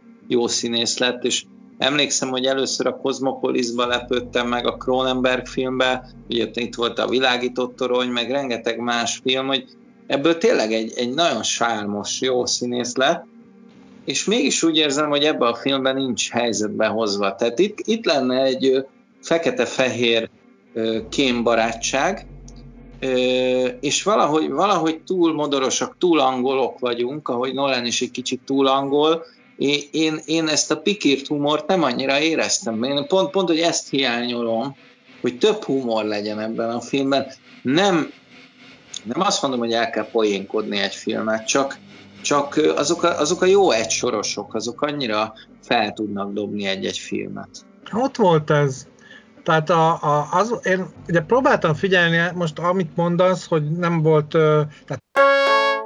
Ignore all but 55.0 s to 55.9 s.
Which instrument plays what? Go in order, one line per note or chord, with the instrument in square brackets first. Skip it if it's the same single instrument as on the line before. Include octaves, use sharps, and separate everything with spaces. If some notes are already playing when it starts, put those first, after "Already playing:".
[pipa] C#4 [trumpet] C#5
[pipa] A3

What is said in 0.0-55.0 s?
jó színész lett, és emlékszem, hogy először a Cosmopolisba lepődtem meg a Cronenberg filmbe, ugye itt volt a Világított torony, meg rengeteg más film, hogy ebből tényleg egy, egy nagyon sármos, jó színész lett, és mégis úgy érzem, hogy ebben a filmben nincs helyzetbe hozva. Tehát itt, itt lenne egy fekete-fehér kémbarátság, és valahogy, valahogy túl modorosak, túl angolok vagyunk, ahogy Nolan is egy kicsit túl angol, én, én ezt a pikírt humort nem annyira éreztem. Én pont, pont, hogy ezt hiányolom, hogy több humor legyen ebben a filmben. Nem, nem azt mondom, hogy el kell poénkodni egy filmet, csak, csak azok a, azok a jó egysorosok, azok annyira fel tudnak dobni egy-egy filmet. Ott volt ez. Tehát a, a, az, én ugye próbáltam figyelni, most amit mondasz, hogy nem volt, tehát